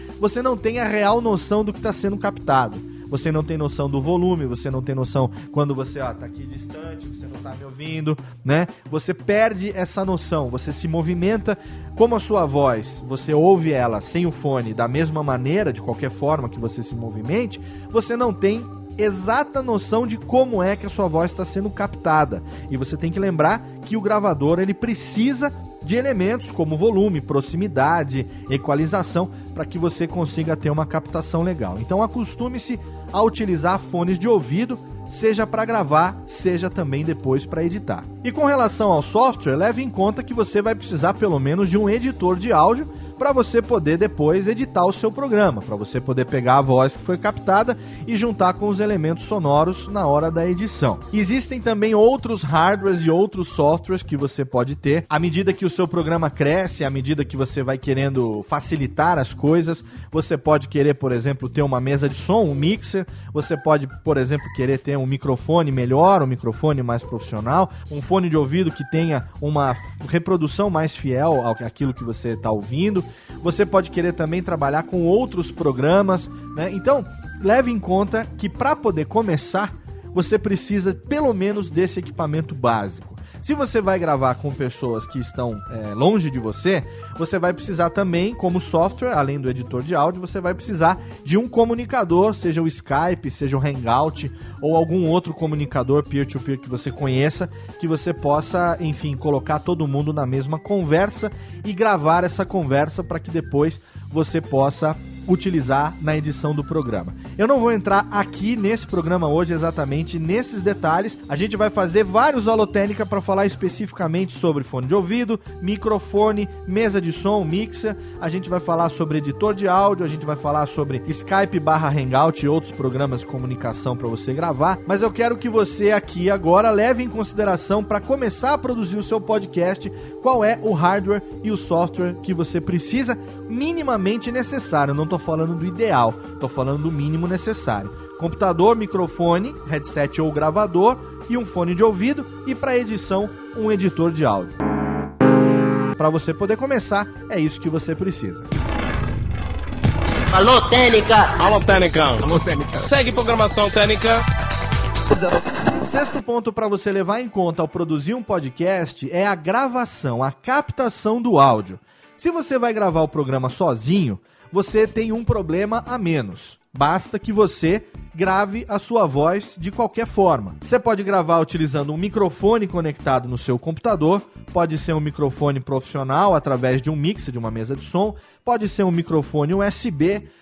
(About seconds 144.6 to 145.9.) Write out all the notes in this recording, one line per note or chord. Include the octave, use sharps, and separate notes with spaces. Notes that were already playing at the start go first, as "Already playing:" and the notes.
Already playing: D2 D3 G#3 C4 D#4
C3 D#3 G#3 C4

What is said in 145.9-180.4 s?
Para você poder começar, é isso que você precisa. Alô, Técnica! Alô, Técnica! Alô, Técnica! Segue programação Técnica! Sexto ponto para você levar em conta ao produzir um podcast é a gravação, a captação do áudio. Se você vai gravar o programa sozinho, você tem um problema a menos. Basta que você grave a sua voz de qualquer forma. Você pode gravar utilizando um microfone conectado no seu computador, pode ser um microfone profissional através de um mixer de uma mesa de som, pode ser um microfone USB.